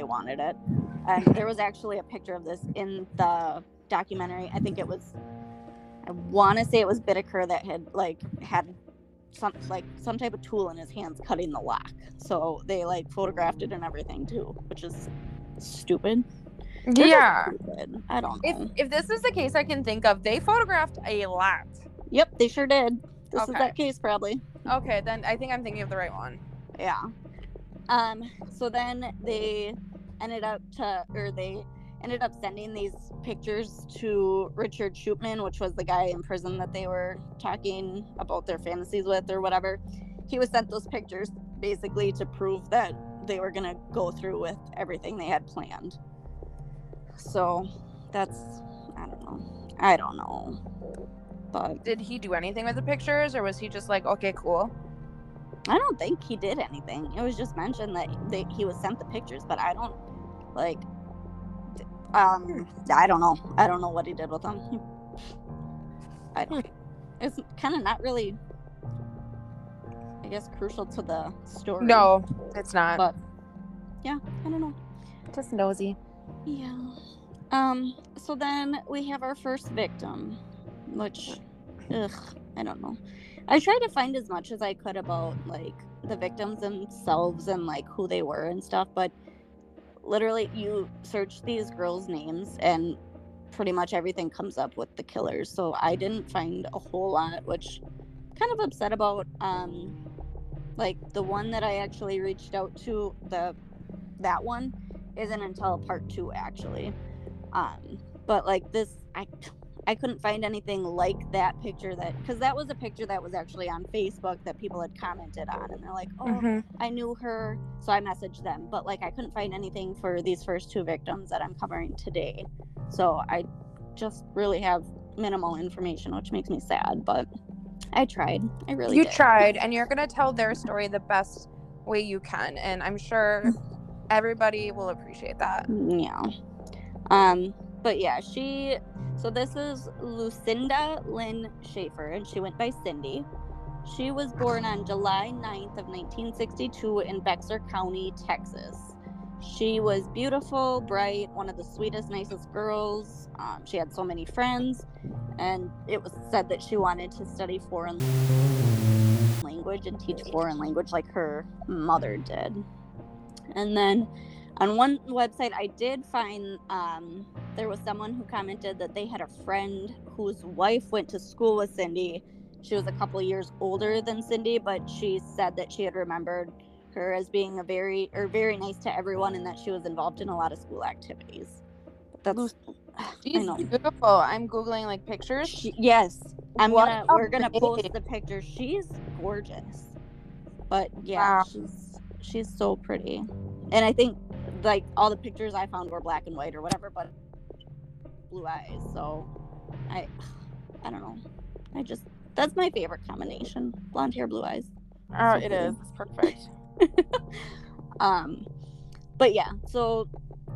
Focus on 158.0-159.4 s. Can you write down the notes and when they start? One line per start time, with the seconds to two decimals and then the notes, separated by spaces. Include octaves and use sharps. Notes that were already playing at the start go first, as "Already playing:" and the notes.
Already playing: C3
158.29 C3
158.42 C#3
158.51 C3
158.61 A#2
158.71 A2
159.14 A#2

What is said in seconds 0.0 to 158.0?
wanted it. And there was actually a picture of this in the documentary. I think it was I want to say it was Bittaker that had like had some like some type of tool in his hands cutting the lock. So they like photographed it and everything too, which is stupid. They're Yeah. stupid. I don't know. If if this is the case I can think of, they photographed a lot. Yep, they sure did. This is that case probably. Okay, then I think I'm thinking of the right one. Yeah. Um. So then they ended up to, or they ended up sending these pictures to Richard Shootman, which was the guy in prison that they were talking about their fantasies with or whatever. He was sent those pictures basically to prove that they were gonna go through with everything they had planned. So that's I don't know. I don't know. But Did he do anything with the pictures, or was he just like, okay, cool? I don't think he did anything. It was just mentioned that they, he was sent the pictures, but I don't like. Um, I don't know. I don't know what he did with them. I don't. It's kind of not really. I guess crucial to the story. No, it's not. but yeah, I don't know. just nosy. Yeah. Um. So then we have our first victim, which, ugh, I don't know. I tried to find as much as I could about like the victims themselves and like who they were and stuff, but literally you search these girls' names and pretty much everything comes up with the killers. So I didn't find a whole lot, which kind of upset about. Um, like the one that I actually reached out to the that one isn't until part two actually um but like this i i couldn't find anything like that picture that because that was a picture that was actually on facebook that people had commented on and they're like oh Mhm. i knew her so i messaged them but like i couldn't find anything for these first two victims that i'm covering today so i just really have minimal information which makes me sad but I tried. I really you did. tried, and you're gonna tell their story the best way you can, and I'm sure everybody will appreciate that. Yeah. Um, but yeah, she so this is Lucinda Lynn Schaefer, and she went by Cindy. She was born on July 9th of 1962 in Bexar County, Texas. She was beautiful, bright, one of the sweetest, nicest girls. Um, she had so many friends, and it was said that she wanted to study foreign